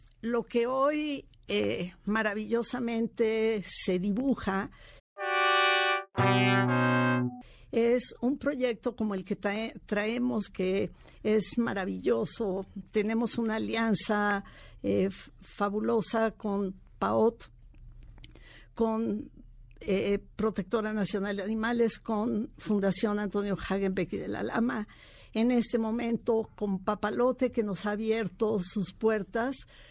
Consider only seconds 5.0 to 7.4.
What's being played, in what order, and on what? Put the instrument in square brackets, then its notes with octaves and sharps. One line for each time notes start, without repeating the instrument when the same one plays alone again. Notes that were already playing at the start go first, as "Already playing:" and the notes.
[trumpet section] F#4 G4 D5
[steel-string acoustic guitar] B2 [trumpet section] G3
[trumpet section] C#4 D#4 C5